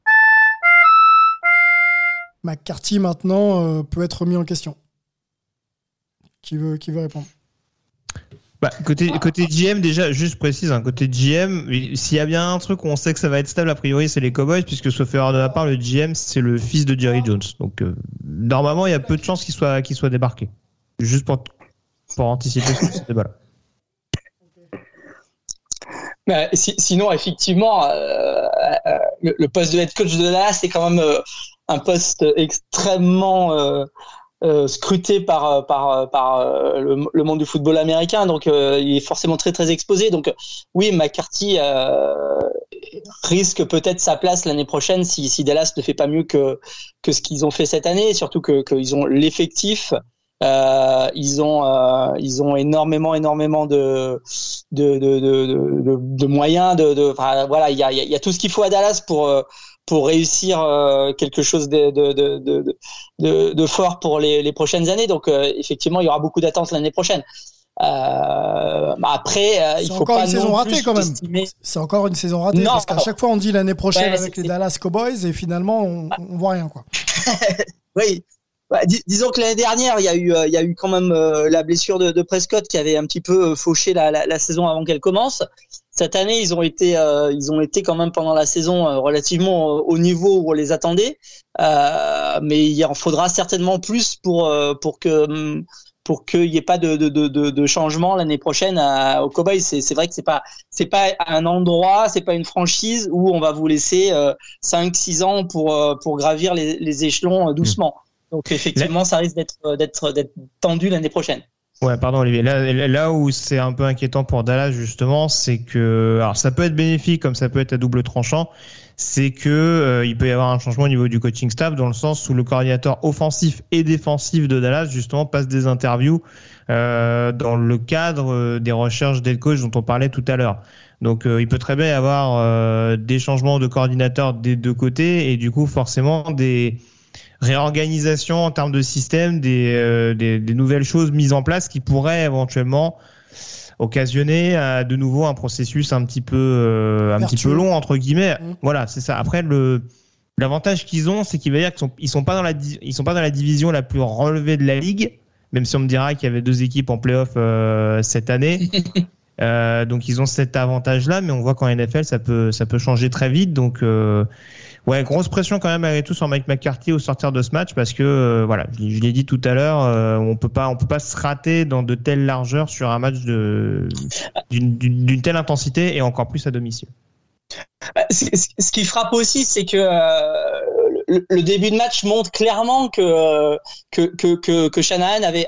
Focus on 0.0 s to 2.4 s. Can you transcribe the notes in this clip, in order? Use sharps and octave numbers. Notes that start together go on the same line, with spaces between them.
A5
F5
E6
F5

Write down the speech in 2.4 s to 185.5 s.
McCarthy maintenant peut être remis en question? Qui veut, qui veut répondre? Bah, côté, côté GM, déjà, juste précise, hein, côté GM, s'il y a bien un truc où on sait que ça va être stable, a priori, c'est les Cowboys, puisque sauf erreur de ma part, le GM, c'est le fils de Jerry Jones. Donc, normalement, il y a peu de chances qu'il soit, soit débarqué. Juste pour, pour anticiper ce débat-là. Sinon, effectivement, euh, euh, le, poste de head coach de Dallas, c'est quand même euh, un poste extrêmement euh, euh, scruté par euh, par par le, le monde du football américain. Donc, il est forcément très très exposé. Donc, oui, McCarthy risque peut-être sa place l'année prochaine si, si Dallas ne fait pas mieux que que ce qu'ils ont fait cette année. Surtout que qu'ils ont l'effectif. Euh, ils ont euh, ils ont énormément énormément de de de de, de, moyens de, de enfin, voilà il y a il y a tout ce qu'il faut à Dallas pour euh, pour réussir euh, quelque chose de de, de, fort pour les, les prochaines années donc euh, effectivement il y aura beaucoup d'attentes l'année prochaine euh, bah après euh, il faut encore pas une saison ratée quand même. C'est encore une saison ratée Non. parce qu'à chaque fois on dit l'année prochaine Ouais, avec les Dallas Cowboys et finalement on, on voit rien quoi. Oui. Bah, dis- disons que l'année dernière, il y a eu, euh, il y a eu quand même euh, la blessure de, de Prescott qui avait un petit peu euh, fauché la, la, la saison avant qu'elle commence. Cette année, ils ont été, euh, ils ont été quand même pendant la saison euh, relativement euh, au niveau où on les attendait. Mais il en faudra certainement plus pour pour que hum, pour qu'il n'y ait pas de, de, de, de, changement l'année prochaine à, au Cowboys. C'est, vrai que c'est pas c'est pas un endroit, c'est pas une franchise où on va vous laisser euh, 5-6 ans pour pour gravir les, les échelons doucement. Donc effectivement, ça risque d'être euh, d'être tendu l'année prochaine. Ouais, pardon Olivier. Là, là où c'est un peu inquiétant pour Dallas justement, c'est que alors ça peut être bénéfique comme ça peut être à double tranchant. C'est que euh, il peut y avoir un changement au niveau du coaching staff dans le sens où le coordinateur offensif et défensif de Dallas justement passe des interviews euh, dans le cadre euh, des recherches d'head coach dont on parlait tout à l'heure. Donc euh, il peut très bien y avoir euh, des changements de coordinateur des deux côtés et du coup forcément des réorganisations en termes de système, des, euh, des, des nouvelles choses mises en place qui pourraient éventuellement occasionner à de nouveau un processus un petit peu euh, un petit peu long entre guillemets. Mmh. Voilà, c'est ça. Après le l'avantage qu'ils ont, c'est qu'il va dire qu'ils sont ils sont pas dans la ils sont pas dans la division la plus relevée de la ligue, même si on me dira qu'il y avait deux équipes en playoff euh, cette année. Euh, donc ils ont cet avantage-là, mais on voit qu'en NFL ça peut ça peut changer très vite. Donc euh, ouais, grosse pression quand même avec tout sur Mike McCarthy au sortir de ce match parce que euh, voilà, je, l'ai dit tout à l'heure, on peut pas on peut pas se rater dans de telles largeurs sur un match d'une- telle intensité et encore plus à domicile. Bah, Ce qui frappe aussi, c'est que le, début de match montre clairement que que que, que, que Shanahan avait